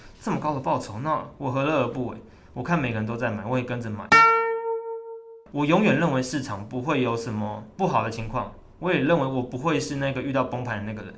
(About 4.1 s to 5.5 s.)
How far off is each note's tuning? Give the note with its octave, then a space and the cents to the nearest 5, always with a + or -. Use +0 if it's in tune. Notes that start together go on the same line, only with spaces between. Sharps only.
A#4 -40